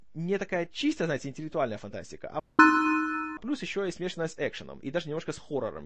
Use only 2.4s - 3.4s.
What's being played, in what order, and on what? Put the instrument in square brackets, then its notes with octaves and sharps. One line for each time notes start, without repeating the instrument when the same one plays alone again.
[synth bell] D#4 C6 E6 F#6 A6 D#7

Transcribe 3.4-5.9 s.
плюс еще и смешанная с экшеном, и даже немножко с хоррором,